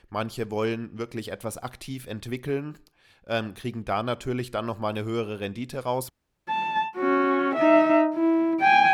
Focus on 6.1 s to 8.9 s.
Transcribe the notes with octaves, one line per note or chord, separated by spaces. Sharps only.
A5
C#4 F#4
D#4 E5
E4
G5 G#5